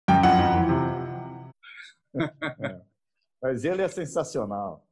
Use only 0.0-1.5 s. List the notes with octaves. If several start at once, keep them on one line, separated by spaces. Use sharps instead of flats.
F#2 G5
F2 F#5
F2
E3
C3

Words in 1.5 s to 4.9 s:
é. Mas ele é sensacional.